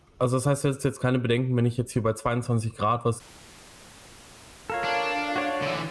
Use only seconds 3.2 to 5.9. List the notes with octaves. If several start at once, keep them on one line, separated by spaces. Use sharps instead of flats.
F4 A4 A#4 C#5 F5
D4
F#4 C#5 D5
D3 E3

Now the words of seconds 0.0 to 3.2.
Also das heißt, jetzt jetzt keine Bedenken, wenn ich jetzt hier bei 22 Grad was